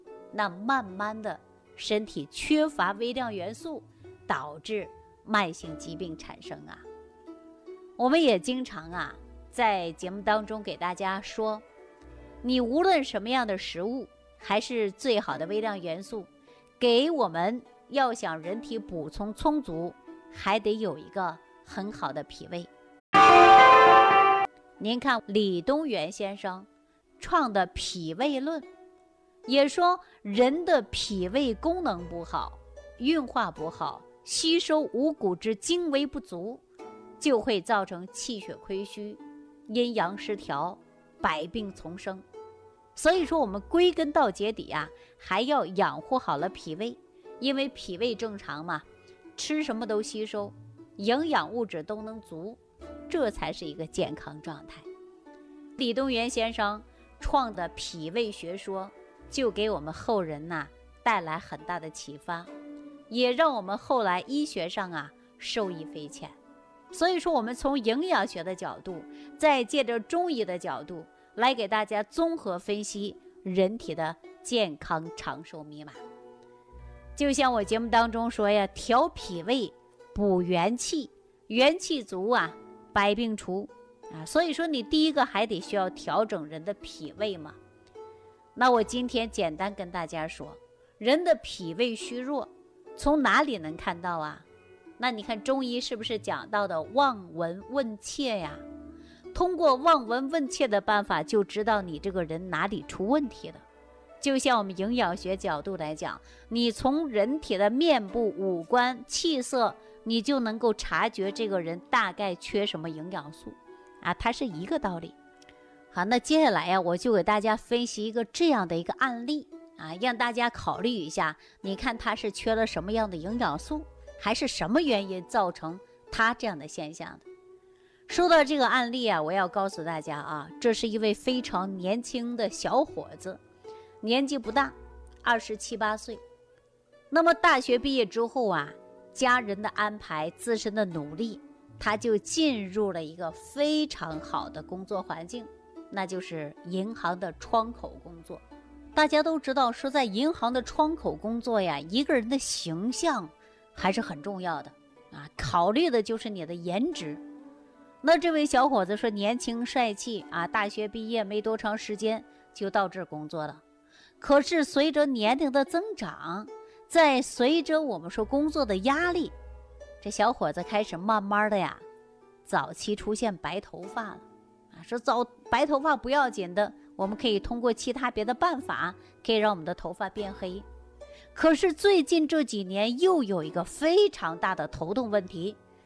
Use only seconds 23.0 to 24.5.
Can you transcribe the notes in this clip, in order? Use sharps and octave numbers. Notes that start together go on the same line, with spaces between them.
A2 G4
F4
G4
C5
A4
F4
G4
G4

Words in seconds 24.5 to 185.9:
您看李东垣先生创的《脾胃论》。也说人的脾胃功能不好，运化不好，吸收五谷之精微不足，就会造成气血亏虚、阴阳失调、百病丛生。所以说，我们归根到结底啊，还要养护好了脾胃，因为脾胃正常嘛，吃什么都吸收，营养物质都能足，这才是一个健康状态。李东垣先生创的脾胃学说。就给我们后人呐带来很大的启发，也让我们后来医学上啊受益匪浅。所以说，我们从营养学的角度，再借着中医的角度来给大家综合分析人体的健康长寿密码。就像我节目当中说呀，调脾胃补元气，元气足啊，百病除啊。所以说，你第一个还得需要调整人的脾胃嘛。那我今天简单跟大家说，人的脾胃虚弱，从哪里能看到啊？那你看中医是不是讲到的望闻问切呀？通过望闻问切的办法，就知道你这个人哪里出问题了。就像我们营养学角度来讲，你从人体的面部、五官、气色，你就能够察觉这个人大概缺什么营养素，啊，它是一个道理。好，那接下来呀，我就给大家分析一个这样的一个案例啊，让大家考虑一下，你看他是缺了什么样的营养素，还是什么原因造成他这样的现象的？说到这个案例啊，我要告诉大家啊，这是一位非常年轻的小伙子，年纪不大，二十七八岁。那么大学毕业之后啊，家人的安排，自身的努力，他就进入了一个非常好的工作环境。那就是银行的窗口工作，大家都知道，说在银行的窗口工作呀，一个人的形象还是很重要的啊，考虑的就是你的颜值。那这位小伙子说年轻帅气啊，大学毕业没多长时间就到这儿工作了。可是随着年龄的增长，在随着我们说工作的压力，这小伙子开始慢慢的呀，早期出现白头发了。说早白头发不要紧的，我们可以通过其他别的办法，可以让我们的头发变黑。可是最近这几年又有一个非常大的头痛问题，